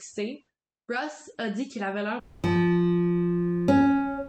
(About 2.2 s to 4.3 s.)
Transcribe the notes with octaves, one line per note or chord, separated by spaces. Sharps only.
F3
C#4